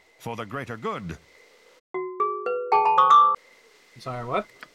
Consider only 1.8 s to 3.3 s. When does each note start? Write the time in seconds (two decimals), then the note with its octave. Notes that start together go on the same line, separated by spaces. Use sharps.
1.94 F#4
2.20 G#4
2.46 B4
2.72 G#4 G5 A5
2.85 A5 B5
2.98 C5 C#6 D#6
3.10 D6 E6